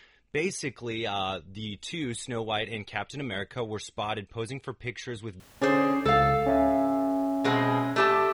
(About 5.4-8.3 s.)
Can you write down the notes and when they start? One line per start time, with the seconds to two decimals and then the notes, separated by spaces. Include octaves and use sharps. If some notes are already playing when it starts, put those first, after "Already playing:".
5.62 D3 C#4 G#4 C5
6.05 C#2 A4 F5
6.47 C#4 E5 G#5
7.44 B2 G#3 C4
7.96 A3 G4 A5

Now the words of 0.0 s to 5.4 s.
Basically, uh, the two, Snow White and Captain America, were spotted posing for pictures with